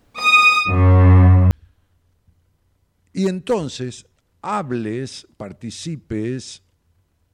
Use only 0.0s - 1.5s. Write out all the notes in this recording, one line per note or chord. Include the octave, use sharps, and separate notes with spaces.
D#6
F#2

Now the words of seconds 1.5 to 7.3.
Y entonces hables, participes,